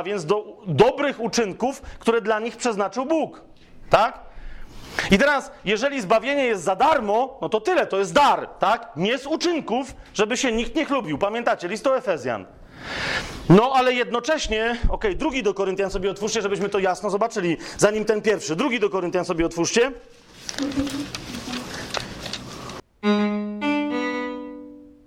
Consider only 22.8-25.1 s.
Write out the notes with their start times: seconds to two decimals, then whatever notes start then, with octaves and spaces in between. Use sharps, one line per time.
23.03 G#3
23.61 D4
23.91 B3